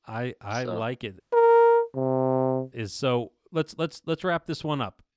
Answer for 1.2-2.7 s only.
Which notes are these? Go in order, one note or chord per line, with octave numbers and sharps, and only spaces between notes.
A#4
C3